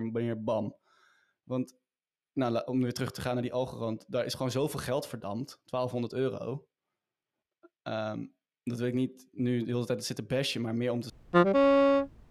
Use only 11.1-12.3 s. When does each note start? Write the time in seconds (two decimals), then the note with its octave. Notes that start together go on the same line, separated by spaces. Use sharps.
11.34 F3
11.44 G3
11.54 C#4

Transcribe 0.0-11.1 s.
meer, bam. Want, nou, om weer terug te gaan naar die Algorand, daar is gewoon zoveel geld verdampt. 1200 euro. Um, dat wil ik niet nu de hele tijd zitten bashen, maar meer om te